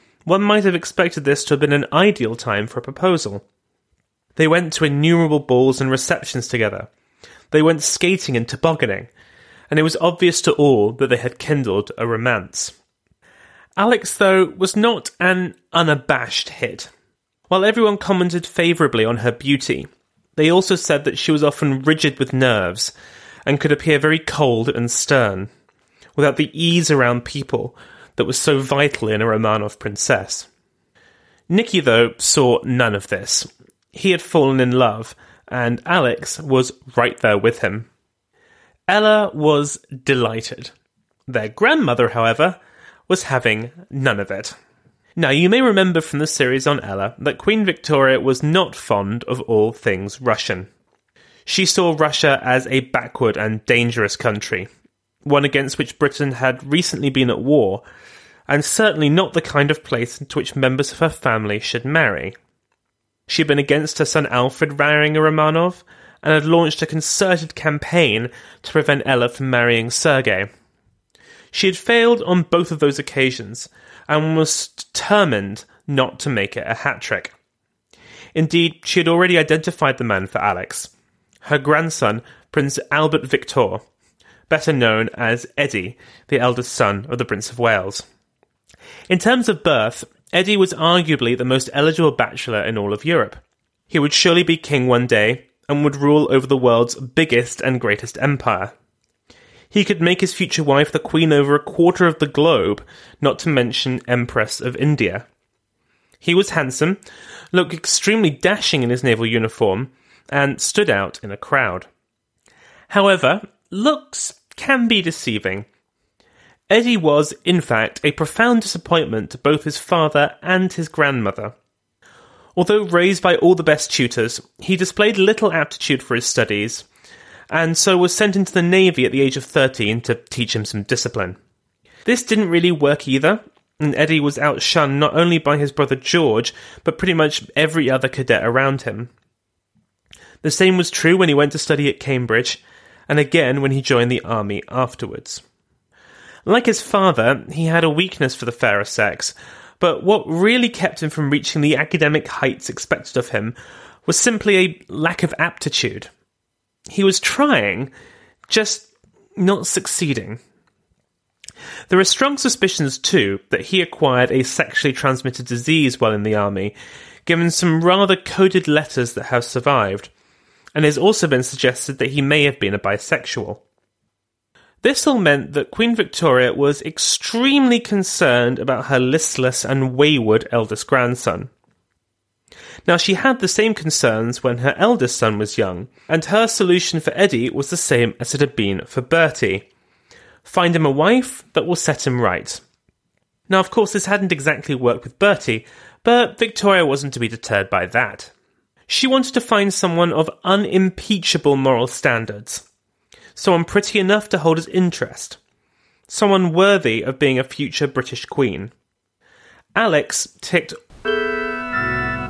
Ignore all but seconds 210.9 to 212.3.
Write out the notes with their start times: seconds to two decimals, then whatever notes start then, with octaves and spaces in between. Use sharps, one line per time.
211.05 B3 G#4 A4 E5 G6 G7
211.73 C2 A2 F#4 E6 F6 A6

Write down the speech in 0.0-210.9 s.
one might have expected this to have been an ideal time for a proposal. They went to innumerable balls and receptions together. They went skating and tobogganing, and it was obvious to all that they had kindled a romance. Alix, though, was not an unabashed hit. While everyone commented favourably on her beauty, they also said that she was often rigid with nerves and could appear very cold and stern, without the ease around people that was so vital in a Romanov princess. Nicky, though, saw none of this. He had fallen in love, and Alix was right there with him. Ella was delighted. Their grandmother, however, was having none of it. Now, you may remember from the series on Ella that Queen Victoria was not fond of all things Russian. She saw Russia as a backward and dangerous country, one against which Britain had recently been at war, and certainly not the kind of place into which members of her family should marry. She had been against her son Alfred marrying a Romanov, and had launched a concerted campaign to prevent Ella from marrying Sergei. She had failed on both of those occasions, and was determined not to make it a hat trick. Indeed, she had already identified the man for Alix her grandson, Prince Albert Victor, better known as Eddie, the eldest son of the Prince of Wales. In terms of birth, Eddie was arguably the most eligible bachelor in all of Europe. He would surely be king one day and would rule over the world's biggest and greatest empire. He could make his future wife the queen over a quarter of the globe, not to mention Empress of India. He was handsome, looked extremely dashing in his naval uniform, and stood out in a crowd. However, looks can be deceiving. Eddie was, in fact, a profound disappointment to both his father and his grandmother. Although raised by all the best tutors, he displayed little aptitude for his studies, and so was sent into the Navy at the age of 13 to teach him some discipline. This didn't really work either, and Eddie was outshunned not only by his brother George, but pretty much every other cadet around him. The same was true when he went to study at Cambridge, and again when he joined the army afterwards. Like his father, he had a weakness for the fairer sex, but what really kept him from reaching the academic heights expected of him was simply a lack of aptitude. He was trying, just not succeeding. There are strong suspicions, too, that he acquired a sexually transmitted disease while in the army, given some rather coded letters that have survived, and it has also been suggested that he may have been a bisexual. This all meant that Queen Victoria was extremely concerned about her listless and wayward eldest grandson. Now, she had the same concerns when her eldest son was young, and her solution for Eddie was the same as it had been for Bertie find him a wife that will set him right. Now, of course, this hadn't exactly worked with Bertie, but Victoria wasn't to be deterred by that. She wanted to find someone of unimpeachable moral standards, someone pretty enough to hold his interest, someone worthy of being a future British Queen. Alix ticked